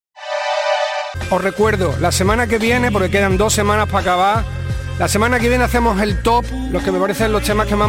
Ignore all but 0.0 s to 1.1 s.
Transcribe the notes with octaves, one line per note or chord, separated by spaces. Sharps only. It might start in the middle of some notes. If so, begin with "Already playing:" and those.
D5 D#5 F#5 G5 A5 B5